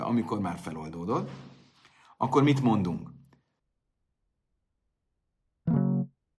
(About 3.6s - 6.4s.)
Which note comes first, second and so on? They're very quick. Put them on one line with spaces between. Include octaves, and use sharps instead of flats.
E3 A#3 C#3 F#3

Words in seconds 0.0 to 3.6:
amikor már feloldódott, akkor mit mondunk?